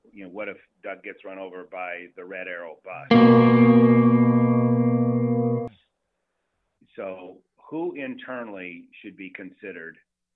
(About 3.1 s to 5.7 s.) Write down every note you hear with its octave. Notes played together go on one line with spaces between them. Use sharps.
B2 A#3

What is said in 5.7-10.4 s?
Mm. So, who internally should be considered?